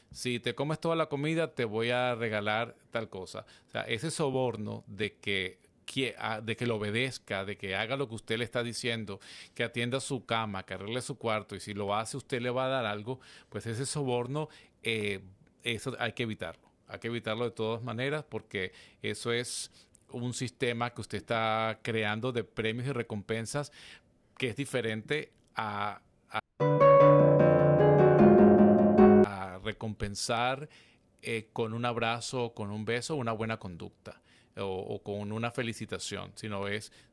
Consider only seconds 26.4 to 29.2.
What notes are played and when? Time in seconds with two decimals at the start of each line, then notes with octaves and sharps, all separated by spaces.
26.60 D3 B4
26.80 D3 C#5
26.99 D3 B4
27.19 F2
27.39 F2
27.59 D3
27.78 D3 G#4
27.98 F2 F#4
28.18 G#2 F4
28.38 G#2
28.58 G#2
28.78 G#2
28.98 G#2 F#4